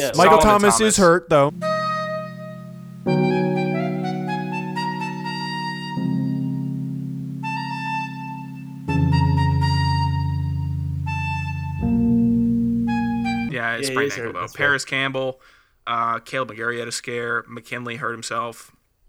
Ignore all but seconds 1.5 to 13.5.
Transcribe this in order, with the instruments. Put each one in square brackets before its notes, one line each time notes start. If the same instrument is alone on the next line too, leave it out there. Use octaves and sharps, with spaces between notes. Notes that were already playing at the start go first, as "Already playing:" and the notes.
Already playing: [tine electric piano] C3 F3 G#3
[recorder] D#5
[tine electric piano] D3 F#3 B3 D#4 [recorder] G5
[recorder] G5
G#5
G5
E5
F5
F#5
G#5
A5
A#5
A5
A#5
[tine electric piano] C#3 F3 G#3 C4
[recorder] A5
A#5
A5
[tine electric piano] F2 C#3 E3 [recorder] A5
[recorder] A#5
A#5
A#5
A5
[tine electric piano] C2 B2 F#3 A#3
[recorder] G#5
G5